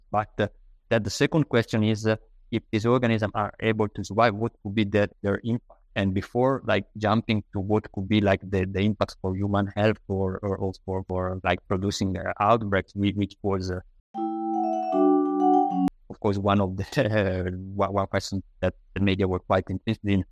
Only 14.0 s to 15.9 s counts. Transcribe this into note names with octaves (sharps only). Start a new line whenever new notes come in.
A3 E4 G5
F#5
E5
F#5
E5
G3 D4 F#4 G5
G5
F#5
G5
F#3 C#4 F#5